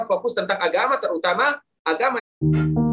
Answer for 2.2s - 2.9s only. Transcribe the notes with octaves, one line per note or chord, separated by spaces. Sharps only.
D#2 D#3
A#3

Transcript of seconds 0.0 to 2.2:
fokus tentang agama, terutama agama